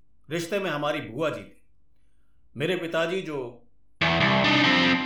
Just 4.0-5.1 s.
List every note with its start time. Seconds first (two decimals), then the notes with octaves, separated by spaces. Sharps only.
4.01 E2
4.20 C2
4.44 D4 D#4
4.64 F3 C4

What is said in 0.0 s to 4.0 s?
रिश्ते में हमारी बुआ जी थी। मेरे पिताजी जो